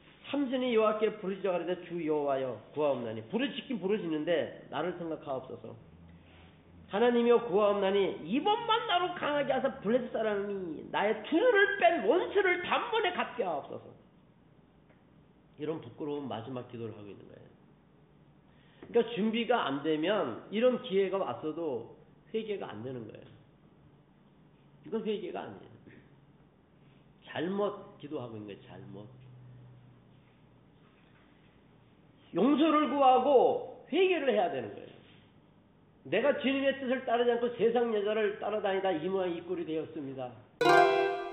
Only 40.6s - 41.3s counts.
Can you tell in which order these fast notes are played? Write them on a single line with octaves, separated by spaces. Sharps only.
B4 F4 G4 F5 E5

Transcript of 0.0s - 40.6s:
삼손이 여호와께 부르짖어 가는데 주 여호와여 구하옵나니. 부르짖긴 부르짖는데 나를 생각하옵소서. 하나님이여 구하옵나니 이번만 나로 강하게 하사 블레셋 사람이 나의 투를 뺀 원수를 단번에 갚게 하옵소서. 이런 부끄러운 마지막 기도를 하고 있는 거예요. 그러니까 준비가 안 되면 이런 기회가 왔어도 회개가 안 되는 거예요. 이건 회개가 아니에요. 잘못 기도하고 있는 거예요 잘못 용서를 구하고 회개를 해야 되는 거예요. 내가 주님의 뜻을 따르지 않고 세상 여자를 따라다니다 이 모양 이 꼴이 되었습니다.